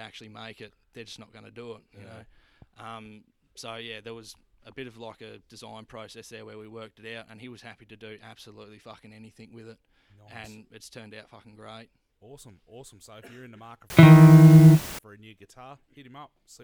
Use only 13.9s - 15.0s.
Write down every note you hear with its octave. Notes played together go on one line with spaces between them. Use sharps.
D#3 E3